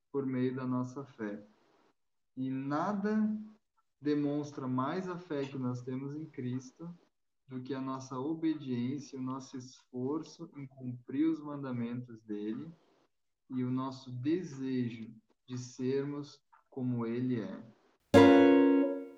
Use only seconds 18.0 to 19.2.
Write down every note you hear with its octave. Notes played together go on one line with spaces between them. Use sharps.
C#4 F4 A#4 B4